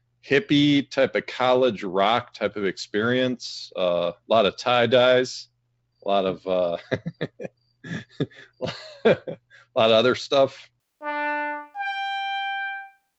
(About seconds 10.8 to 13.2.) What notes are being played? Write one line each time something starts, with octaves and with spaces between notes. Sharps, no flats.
D4
G5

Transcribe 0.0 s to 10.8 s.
hippie type of college rock type of experience. Uh, a lot of tie dyes, a lot of uh, a lot of other stuff